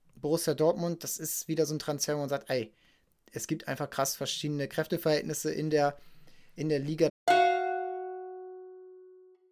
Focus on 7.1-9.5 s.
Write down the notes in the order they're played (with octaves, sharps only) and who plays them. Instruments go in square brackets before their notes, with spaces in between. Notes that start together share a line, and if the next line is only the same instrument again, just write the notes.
[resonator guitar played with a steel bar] F#4 F5